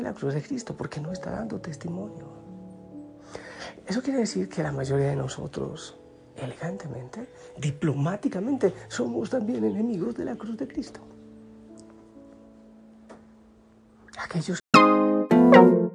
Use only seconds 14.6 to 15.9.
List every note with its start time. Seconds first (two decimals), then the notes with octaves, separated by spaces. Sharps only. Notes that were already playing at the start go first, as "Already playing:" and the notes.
14.74 G#3 C4 D#4 C6 D#6
15.31 F3 A3 B3
15.52 F#3 A#4 C5